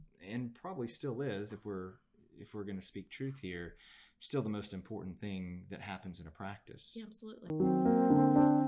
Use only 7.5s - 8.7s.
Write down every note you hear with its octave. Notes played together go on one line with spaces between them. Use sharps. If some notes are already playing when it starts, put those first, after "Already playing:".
Already playing: D#3
F#3 C4
A#3
D3
D4